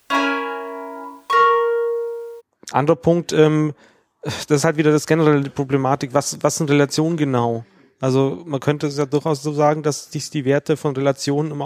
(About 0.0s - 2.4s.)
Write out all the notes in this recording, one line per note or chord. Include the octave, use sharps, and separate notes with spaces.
C#4 E4 A#4 G#5
A#4 C#6